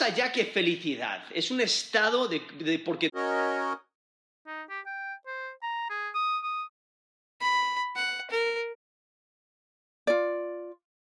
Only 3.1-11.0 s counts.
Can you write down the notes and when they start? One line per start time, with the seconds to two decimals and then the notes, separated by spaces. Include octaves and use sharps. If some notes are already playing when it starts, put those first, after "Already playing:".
3.15 C#4 F#4 A#4 C#5 D#5
4.47 D#4
4.70 G4
4.86 G5
5.27 C5
5.62 A#5
5.90 G#4
6.15 D#6
6.44 D#6
7.40 B5
7.96 F#5
8.30 A#4
10.07 F4 D5